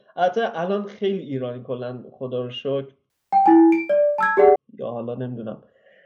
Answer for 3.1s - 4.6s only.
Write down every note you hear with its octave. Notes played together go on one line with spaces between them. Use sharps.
G5
E4 G#5
D7
D5
A5 E6 G#6
G4 G#4 D5 F#5